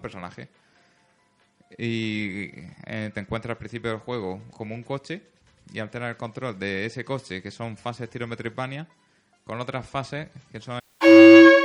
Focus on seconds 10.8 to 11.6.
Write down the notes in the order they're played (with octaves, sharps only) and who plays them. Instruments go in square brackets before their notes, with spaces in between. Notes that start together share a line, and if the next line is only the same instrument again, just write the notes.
[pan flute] E4 [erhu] C#5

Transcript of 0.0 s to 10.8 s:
personaje y eh, te encuentras al principio del juego como un coche y altera el control de ese coche, que son fases estilo Metroidvania, con otras fases que son